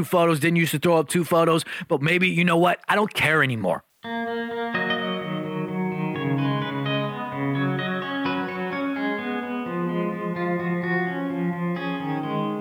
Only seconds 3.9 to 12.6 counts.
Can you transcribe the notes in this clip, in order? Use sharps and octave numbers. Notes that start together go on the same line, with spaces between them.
A#3
A#3
A#3
F#3 D#5
D#5
F#3
D#3
F#3
F#3
D#3
C#3 C#5
G#3 B4
C#3 B4
G#3 D#5
B3
C#3
F#3 C#5
F#3 D#5
C#4 C#5
F#3 B4
F#3 C#5
C#4 C#5
G#3 G#4
B3
B3
F3
G#3
F3
F3 F4
F3 F#4
F3 F#4
C#4
F3
F3
C#4 G#4
D#3
G#3